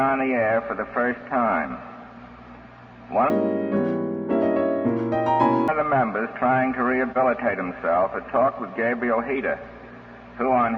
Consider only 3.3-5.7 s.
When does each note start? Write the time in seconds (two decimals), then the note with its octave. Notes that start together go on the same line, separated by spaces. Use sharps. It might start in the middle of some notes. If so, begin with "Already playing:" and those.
Already playing: G#2 G3 A#3 C#4 E4 D#5
3.72 G#2 E3 G3 B3 C#5
4.28 G2 G3 A#3 C#4 E4 E5
4.42 D#5
4.56 C#5 E5
4.84 A#2 A#3 E4
5.12 D#5 G5
5.26 G5 A#5
5.40 B2 A#3 C#4 E4 G#5 B5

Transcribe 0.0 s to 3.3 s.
on the air for the first time. One